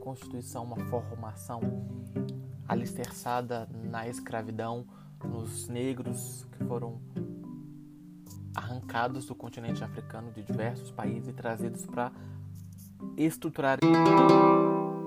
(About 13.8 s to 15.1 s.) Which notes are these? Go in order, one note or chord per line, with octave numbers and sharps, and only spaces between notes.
E3
E4
G3
C4
G3